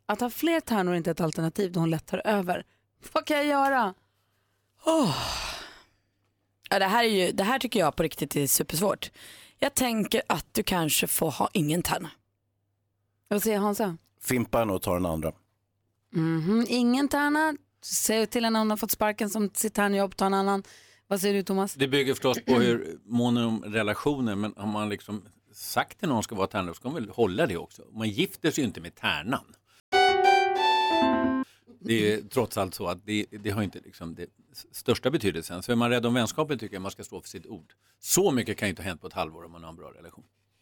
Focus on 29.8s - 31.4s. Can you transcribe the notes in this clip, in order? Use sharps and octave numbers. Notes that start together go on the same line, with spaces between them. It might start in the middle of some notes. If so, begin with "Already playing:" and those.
G4 F#5
F#4
G5
A5
E4
C4
C4
C4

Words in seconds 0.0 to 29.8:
Att ha fler tärnor är inte ett alternativ då hon lätt tar över. Vad kan jag göra? Ja, det, här är ju, det här tycker jag på riktigt är supersvårt. Jag tänker att du kanske får ha ingen tärna. Vad säger Hansa? Fimpan och tar den andra. Mhm, Ingen tärna. Säg till om hon har fått sparken som sitt tärnjobb, ta en annan. Vad säger du Thomas? Det bygger förstås på hur mån om relationer, men har man liksom sagt till någon ska vara tärna, så ska man väl hålla det också. Man gifter sig ju inte med tärnan.